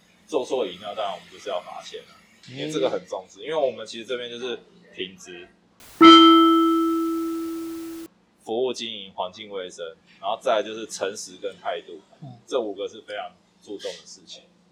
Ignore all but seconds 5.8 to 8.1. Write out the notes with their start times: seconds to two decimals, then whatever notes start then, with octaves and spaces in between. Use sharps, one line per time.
6.01 E4 E6 C7 G7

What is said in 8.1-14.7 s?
服务经营、环境卫生，然后再来就是诚实跟态度，嗯这五个是非常注重的事情。